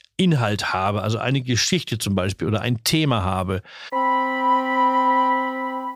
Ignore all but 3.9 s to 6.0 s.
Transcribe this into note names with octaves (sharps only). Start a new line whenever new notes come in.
C4 B5